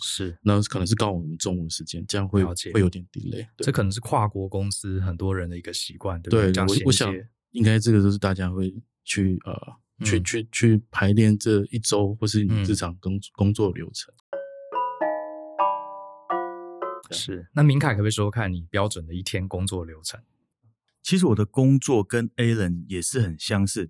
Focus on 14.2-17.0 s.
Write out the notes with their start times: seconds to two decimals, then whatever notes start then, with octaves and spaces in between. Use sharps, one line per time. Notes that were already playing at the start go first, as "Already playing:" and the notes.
14.33 C#5
14.72 A4 C5 B5
15.01 D#4 D#5 F5 G#5
15.59 D5 G5 A5 B5 D6
16.30 F4 C5 F5 F#5 D6
16.82 F#4 A4 C#5 E6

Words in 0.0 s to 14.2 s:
是，那可能是刚好我们中午的时间，这样会会有点 delay。这可能是跨国公司很多人的一个习惯，对不对？对，我我想应该这个就是大家会。去呃，去去去排练这一周，或是你日常工工作流程。